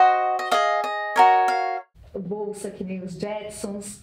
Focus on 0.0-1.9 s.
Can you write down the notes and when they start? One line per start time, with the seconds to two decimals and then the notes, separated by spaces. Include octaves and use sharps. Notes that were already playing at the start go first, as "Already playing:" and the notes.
Already playing: F#4 C5 D#5 F#5
0.39 D#5
0.51 G#4 D#5 F5
0.84 D#5
1.16 F#4 A#4 C#5
1.48 F5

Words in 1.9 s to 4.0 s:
bolsa que nem os Jetsons.